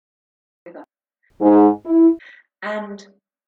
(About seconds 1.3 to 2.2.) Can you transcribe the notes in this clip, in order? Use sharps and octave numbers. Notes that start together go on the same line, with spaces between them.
G#2
E4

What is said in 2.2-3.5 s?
And